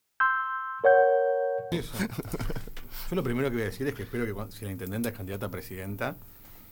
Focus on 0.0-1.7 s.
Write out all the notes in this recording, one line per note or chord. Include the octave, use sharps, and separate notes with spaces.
C6 E6 G6
A#4 C#5 F#5 G6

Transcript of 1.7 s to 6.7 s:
Yo lo primero que voy a decir es que espero que cuando- si la intendente es candidata a presidenta,